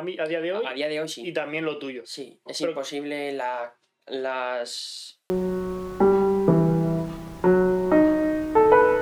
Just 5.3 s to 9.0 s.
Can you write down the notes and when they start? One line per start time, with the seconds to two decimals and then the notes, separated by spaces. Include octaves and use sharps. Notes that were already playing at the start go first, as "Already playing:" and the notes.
Already playing: F#3
6.00 G3
6.48 E3
7.44 F#3
7.91 D#4
8.55 A4
8.72 B4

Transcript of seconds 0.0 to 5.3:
a, mí- a día de hoy A día de hoy sí. y también lo tuyo. Sí, es Pero- imposible la, las,